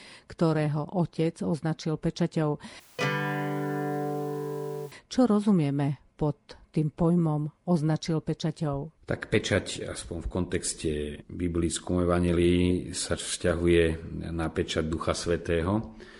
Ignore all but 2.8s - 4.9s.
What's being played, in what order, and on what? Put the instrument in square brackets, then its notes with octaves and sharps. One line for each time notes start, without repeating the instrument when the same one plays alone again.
[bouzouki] D3 G3 B4